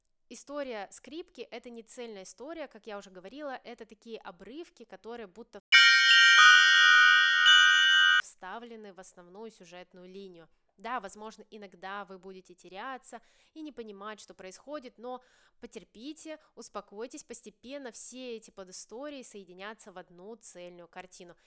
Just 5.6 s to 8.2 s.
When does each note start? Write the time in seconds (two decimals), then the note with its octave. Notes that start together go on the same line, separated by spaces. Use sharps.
5.72 F6 G6 A#6 C#7 D7 F#7
6.09 F7 G7
6.38 D#6 F#6
7.46 G6 F#7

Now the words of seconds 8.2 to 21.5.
вставлены в основную сюжетную линию. Да, возможно, иногда вы будете теряться и не понимать, что происходит, но потерпите, успокойтесь, постепенно все эти подистории соединятся в одну цельную картину.